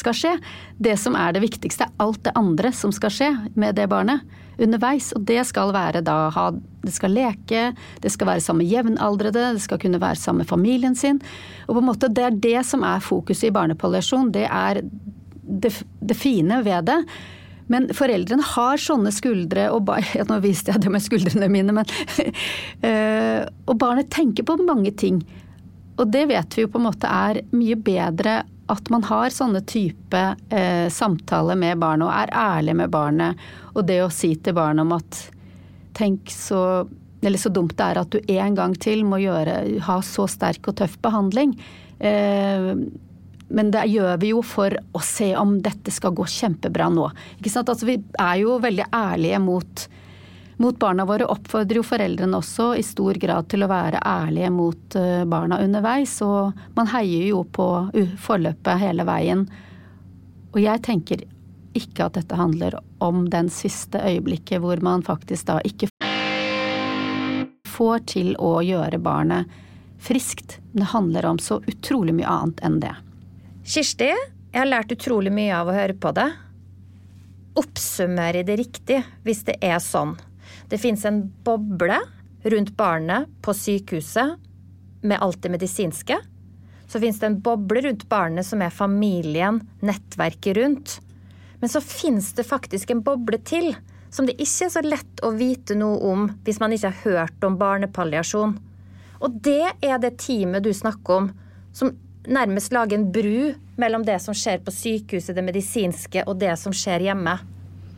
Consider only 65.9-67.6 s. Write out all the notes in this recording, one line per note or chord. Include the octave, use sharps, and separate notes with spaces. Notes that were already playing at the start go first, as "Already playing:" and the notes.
D#3 C4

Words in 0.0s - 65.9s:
skal skje. Det som er det viktigste, er alt det andre som skal skje med det barnet underveis. Og det skal være da ha Det skal leke, det skal være sammen med jevnaldrende, det skal kunne være sammen med familien sin. Og på en måte det er det som er fokuset i barnepalliasjon. Det er det, det fine ved det. Men foreldrene har sånne skuldre, og ja, nå viste jeg det med skuldrene mine, men øh, Og barnet tenker på mange ting. Og det vet vi jo på en måte er mye bedre at man har sånne type eh, samtaler med barnet og er ærlig med barnet. Og det å si til barnet om at tenk så eller så dumt det er at du en gang til må gjøre, ha så sterk og tøff behandling. Eh, men det gjør vi jo for å se om dette skal gå kjempebra nå. Altså, vi er jo veldig ærlige mot mot barna våre oppfordrer jo foreldrene også i stor grad til å være ærlige mot eh, barna underveis, og man heier jo på forløpet hele veien. Og jeg tenker ikke at dette handler om den siste øyeblikket hvor man faktisk da ikke